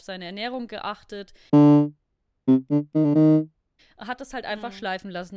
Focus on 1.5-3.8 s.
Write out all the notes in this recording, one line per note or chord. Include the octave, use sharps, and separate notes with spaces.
D3
C3
D3
D#3
D3
D#3